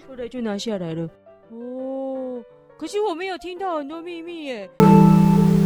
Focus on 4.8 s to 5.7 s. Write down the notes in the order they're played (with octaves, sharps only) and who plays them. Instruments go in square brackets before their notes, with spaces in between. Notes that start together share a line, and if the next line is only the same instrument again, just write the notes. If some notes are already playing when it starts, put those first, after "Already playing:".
Already playing: [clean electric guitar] E3 G3 A4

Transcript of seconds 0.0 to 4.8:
后来就拿下来了。哦，可是我没有听到很多秘密耶。